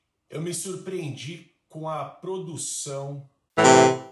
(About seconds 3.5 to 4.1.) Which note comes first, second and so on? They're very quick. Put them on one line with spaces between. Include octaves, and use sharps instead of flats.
E3 A2 C3